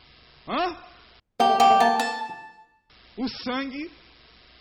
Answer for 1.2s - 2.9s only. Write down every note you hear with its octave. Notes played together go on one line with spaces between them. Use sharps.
A#3 G4
A3
A#3 G4
A3
A#3 A5
A5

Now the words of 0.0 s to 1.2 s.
hã?